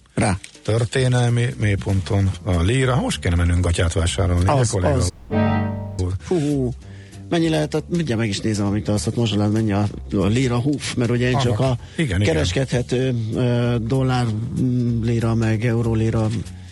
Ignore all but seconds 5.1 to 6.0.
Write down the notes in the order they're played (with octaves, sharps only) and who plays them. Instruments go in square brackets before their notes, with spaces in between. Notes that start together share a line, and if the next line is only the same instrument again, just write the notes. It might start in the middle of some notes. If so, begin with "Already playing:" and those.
[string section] G2 D3 A3 D#4 G4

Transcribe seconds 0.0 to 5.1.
Rá. Történelmi mélyponton a líra. Most kéne mennünk gatyát vásárolni, Az, a kolléga az.